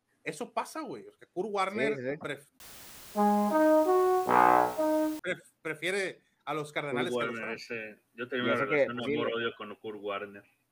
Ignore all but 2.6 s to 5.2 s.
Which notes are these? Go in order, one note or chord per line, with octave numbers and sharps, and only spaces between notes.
G#3
D#4
F#4
B1
D#4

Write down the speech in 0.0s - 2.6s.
eso pasa, güey, o sea, Kurt Warner